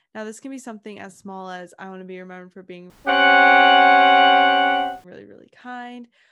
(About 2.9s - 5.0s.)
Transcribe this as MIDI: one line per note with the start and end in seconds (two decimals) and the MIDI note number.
3.07 4.95 60
3.07 4.95 61
3.07 4.95 67
3.07 4.95 78